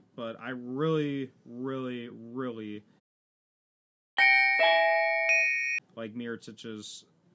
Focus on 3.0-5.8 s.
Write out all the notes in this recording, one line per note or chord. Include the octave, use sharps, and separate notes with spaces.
G5 A#6 C#7 D7
E5 G#5
D#7